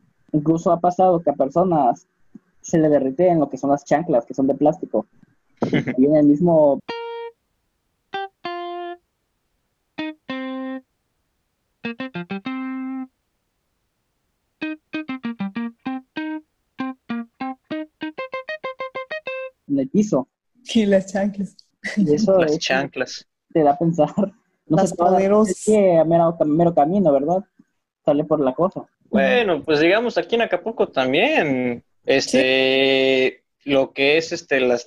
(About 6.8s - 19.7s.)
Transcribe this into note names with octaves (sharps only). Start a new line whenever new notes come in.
A#4
G4
F4
D#4
C4
A#3
C4
F3
G3
C4
D#4
D#4
C4
A#3
G3
A#3
C4
D#4
C4
A#3
C4
D#4
D#4
C5
C5
D#5
C5
C5
C5
D#5
C5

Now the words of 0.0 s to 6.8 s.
incluso ha pasado que a personas se le derriten lo que son las chanclas, que son de plástico, y en el mismo